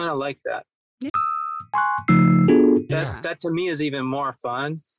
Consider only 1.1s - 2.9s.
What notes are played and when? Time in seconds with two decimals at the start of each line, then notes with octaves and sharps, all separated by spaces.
1.14 D#6 E6
1.74 G#5 C6 C#6 F#6
2.08 C#3 F3 A3 D#4 E6 C7
2.48 B3 D4 F4 F#4 G#4 A4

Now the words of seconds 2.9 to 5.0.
That that to me is even more fun